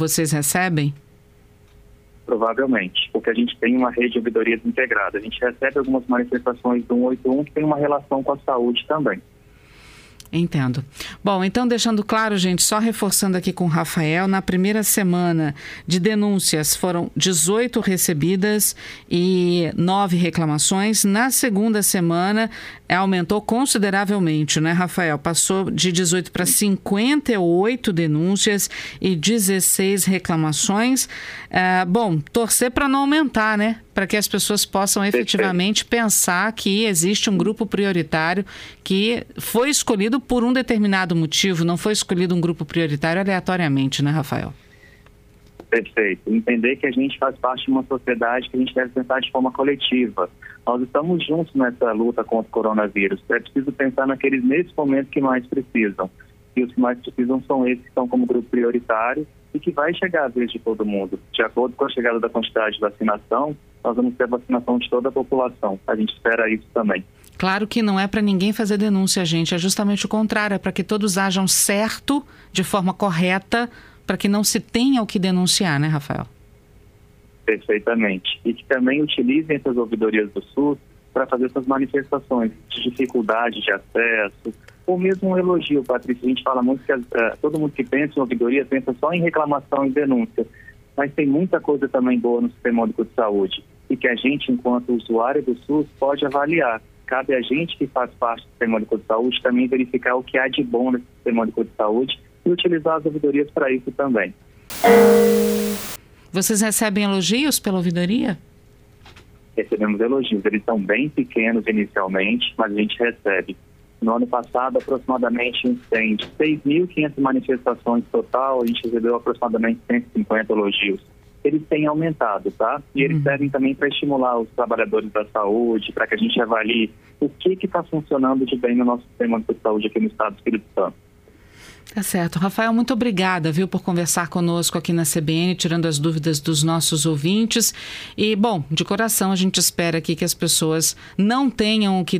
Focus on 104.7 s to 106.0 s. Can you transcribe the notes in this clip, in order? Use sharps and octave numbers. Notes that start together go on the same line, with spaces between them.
G#3 A#4 B4 F5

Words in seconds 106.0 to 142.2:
Vocês recebem elogios pela ouvidoria? Recebemos elogios. Eles são bem pequenos inicialmente, mas a gente recebe. No ano passado, aproximadamente uns 100, de 6.500 manifestações total, a gente recebeu aproximadamente 150 elogios. Eles têm aumentado, tá? E eles uhum. servem também para estimular os trabalhadores da saúde, para que a gente avalie o que está funcionando de bem no nosso sistema de saúde aqui no estado do Espírito Santo. Tá certo. Rafael, muito obrigada, viu, por conversar conosco aqui na CBN, tirando as dúvidas dos nossos ouvintes. E, bom, de coração, a gente espera aqui que as pessoas não tenham o que